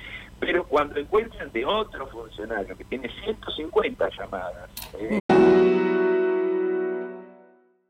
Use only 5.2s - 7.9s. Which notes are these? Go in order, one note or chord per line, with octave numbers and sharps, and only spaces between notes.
F#3 G3 B3 E4 F#4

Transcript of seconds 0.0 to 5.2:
Pero cuando encuentran de otro funcionario que tiene 150 llamadas ¿eh?